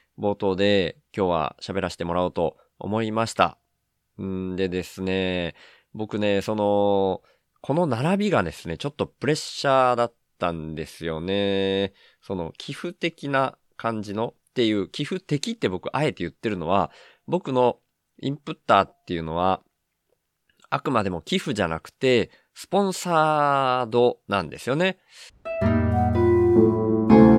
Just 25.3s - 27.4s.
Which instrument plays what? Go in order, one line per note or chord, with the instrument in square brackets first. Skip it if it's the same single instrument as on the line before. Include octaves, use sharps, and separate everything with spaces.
[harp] E5
[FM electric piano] F2 A2 [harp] G3 A#3 D#4
[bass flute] F#5
[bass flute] F4 [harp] B4
[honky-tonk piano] A2
[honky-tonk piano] D2 [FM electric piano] C3 A3 C#4 [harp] F#3 C5 G#5 [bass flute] E4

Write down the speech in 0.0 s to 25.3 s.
冒頭で今日は喋らせてもらおうと思いました。んでですね、僕ね、その、この並びがですね、ちょっとプレッシャーだったんですよね。その寄付的な感じのっていう、寄付的って僕あえて言ってるのは、僕のインプッターっていうのは、あくまでも寄付じゃなくて、スポンサードなんですよね。